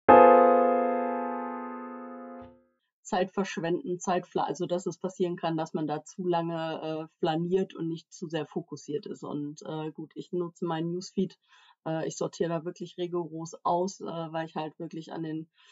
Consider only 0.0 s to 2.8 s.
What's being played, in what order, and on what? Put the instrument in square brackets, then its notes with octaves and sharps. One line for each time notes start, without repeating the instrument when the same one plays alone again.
[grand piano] B3 F4 G#4 A4 C5 G#5